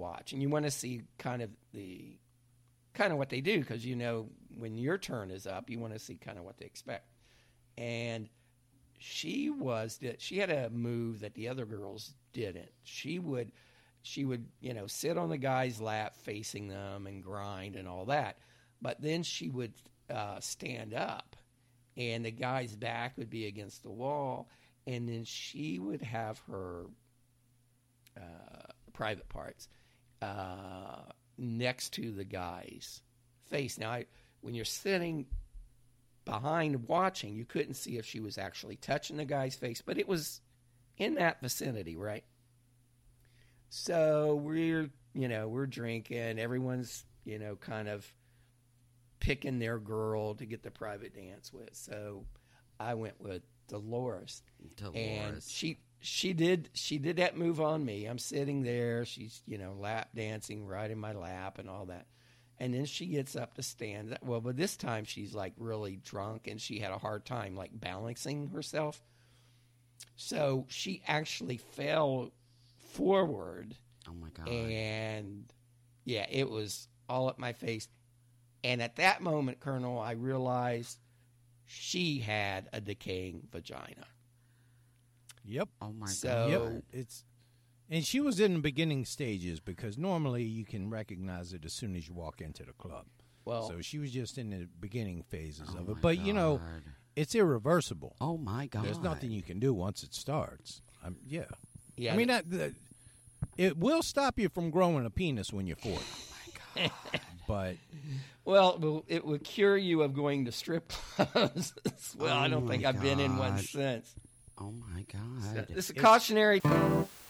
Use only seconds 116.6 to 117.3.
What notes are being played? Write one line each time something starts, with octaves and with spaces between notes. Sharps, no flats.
E2 D3 E3 G3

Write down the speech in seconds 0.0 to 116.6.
watch, and you want to see kind of the kind of what they do because you know when your turn is up, you want to see kind of what they expect. And she was she had a move that the other girls didn't. She would she would, you know, sit on the guy's lap facing them and grind and all that. But then she would uh, stand up and the guy's back would be against the wall and then she would have her uh, private parts uh, next to the guy's face. Now, I, when you're sitting behind watching, you couldn't see if she was actually touching the guy's face, but it was in that vicinity, right? So we're, you know, we're drinking. Everyone's, you know, kind of picking their girl to get the private dance with. So I went with Dolores. Dolores. And she she did she did that move on me. I'm sitting there, she's, you know, lap dancing right in my lap and all that. And then she gets up to stand. Well, but this time she's like really drunk and she had a hard time like balancing herself. So she actually fell forward Oh my god. and yeah, it was all up my face. And at that moment, Colonel, I realized she had a decaying vagina. Yep. oh my So- god. Yep. It's and she was in the beginning stages because normally you can recognize it as soon as you walk into the club. Well- so she was just in the beginning phases Oh of it. But you know, it's irreversible. Oh my god. There's nothing you can do once it starts. Um, yeah. Yeah, I mean that, that it will stop you from growing a penis when you're 40. Oh but Well, well, it would cure you of going to strip clubs. well, I Oh don't think my I've been in one since. Oh my god. This is a cautionary